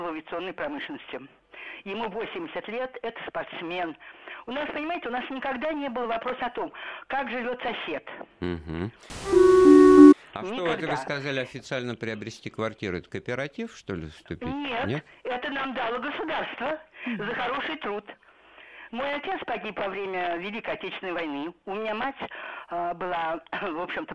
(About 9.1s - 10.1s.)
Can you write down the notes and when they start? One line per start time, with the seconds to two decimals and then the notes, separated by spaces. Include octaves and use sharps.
9.24 G4
9.32 F4 F#4
9.65 D4
9.98 D4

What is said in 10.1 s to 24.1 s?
А никогда. что это вы сказали официально приобрести квартиру? Это кооператив, что ли, вступить? Нет, Нет? это нам дало государство за хороший труд. Мой отец погиб во время Великой Отечественной войны. У меня мать была, в общем-то,